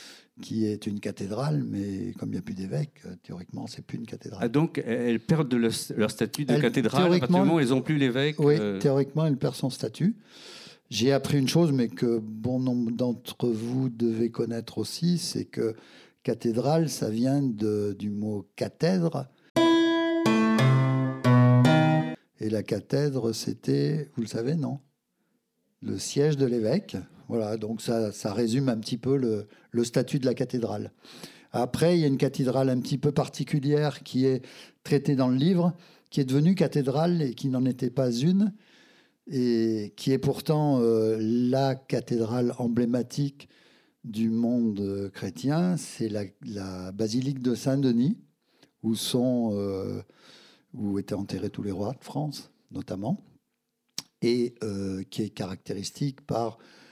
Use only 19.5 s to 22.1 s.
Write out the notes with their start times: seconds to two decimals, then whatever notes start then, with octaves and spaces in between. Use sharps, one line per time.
19.56 E4
20.26 A3
20.58 C3
21.24 B2
21.65 D#3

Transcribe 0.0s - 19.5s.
qui est une cathédrale, mais comme il n'y a plus d'évêques, théoriquement, c'est plus une cathédrale. Ah, donc, elles perdent leur, statut de cathédrale à partir moment elles n'ont plus l'évêque Oui, théoriquement, elles perdent son statut. J'ai appris une chose, mais que bon nombre d'entre vous devez connaître aussi, c'est que Cathédrale, ça vient du mot cathèdre,